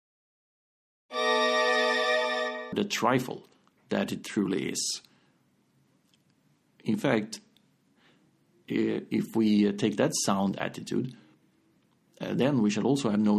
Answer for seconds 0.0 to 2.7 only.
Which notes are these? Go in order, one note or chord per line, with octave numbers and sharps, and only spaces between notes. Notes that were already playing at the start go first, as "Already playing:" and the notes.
B3 A4 D#5 D6 A6 A#6